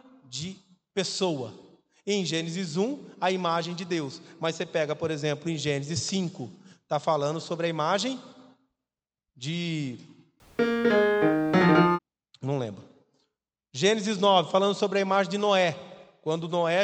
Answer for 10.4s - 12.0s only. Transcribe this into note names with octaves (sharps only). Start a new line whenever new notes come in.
A#3
A#3
G#3
D#3
F#3
F3
D#3
F3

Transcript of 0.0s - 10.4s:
de pessoa. Em Gênesis 1, a imagem de Deus. Mas você pega, por exemplo, em Gênesis 5, Está falando sobre a imagem de.